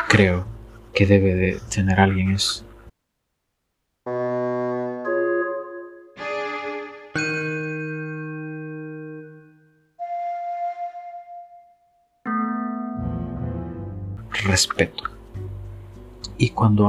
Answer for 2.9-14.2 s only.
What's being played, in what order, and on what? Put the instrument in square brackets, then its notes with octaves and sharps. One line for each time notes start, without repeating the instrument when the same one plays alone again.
[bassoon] B2
[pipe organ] F4 G#4 C#5
[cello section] D4 G#4
[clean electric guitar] D#3 [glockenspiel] F#6 G6 D#7
[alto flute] F5
[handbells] A3 B3
[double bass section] A#1 E2 F3
E2 E3 F3
G1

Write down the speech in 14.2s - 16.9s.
respeto. Y cuando